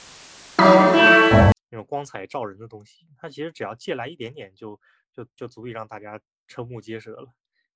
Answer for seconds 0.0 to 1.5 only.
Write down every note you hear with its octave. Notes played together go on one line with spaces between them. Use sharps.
F#3 D#4 E4 B5
A3
A3 E4
C#6
B1 E2 G2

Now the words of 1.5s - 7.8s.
那种光彩照人的东西，他其实只要借来一点点，就就就足以让大家瞠目结舌了。